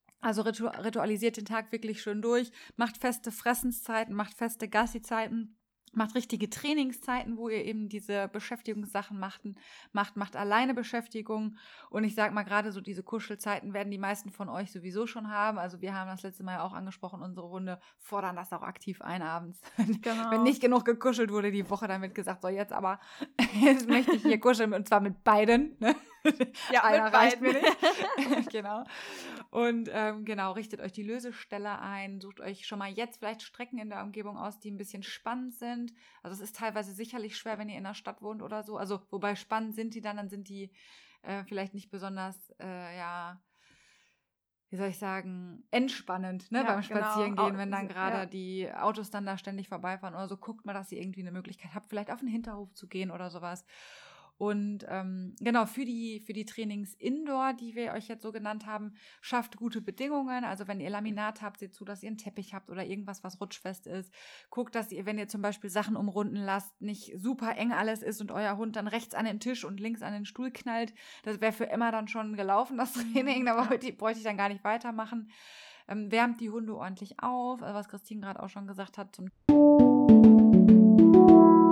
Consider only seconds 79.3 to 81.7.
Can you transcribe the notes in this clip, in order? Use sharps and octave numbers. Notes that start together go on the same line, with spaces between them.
D4
B3
A3
A3
A3
F#3
A3
E4
F#4
E4